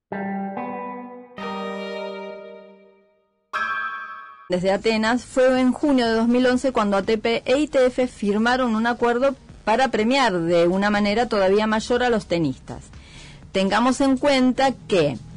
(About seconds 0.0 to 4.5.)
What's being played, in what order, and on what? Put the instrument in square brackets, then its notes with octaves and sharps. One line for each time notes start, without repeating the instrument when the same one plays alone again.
[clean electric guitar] G3
B3
[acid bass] G3 [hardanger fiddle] A#4 [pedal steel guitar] D#5
[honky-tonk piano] C#6 D#6 E6 G6 G#6 D7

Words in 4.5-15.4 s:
desde Atenas, fue en junio de 2011 cuando ATP e ITF firmaron un acuerdo para premiar de una manera todavía mayor a los tenistas. Tengamos en cuenta que